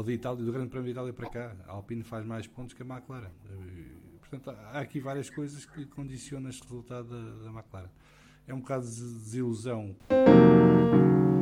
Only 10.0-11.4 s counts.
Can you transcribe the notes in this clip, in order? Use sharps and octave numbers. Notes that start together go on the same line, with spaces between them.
C4
F2 C3 D#3 F#3 A#3
D#2 C#3 F#3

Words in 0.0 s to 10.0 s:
de Itália, do Grande Prémio de Itália para cá. A Alpine faz mais pontos que a McLaren. Portanto, há aqui várias coisas que condicionam este resultado da, da McLaren. É um bocado de desilusão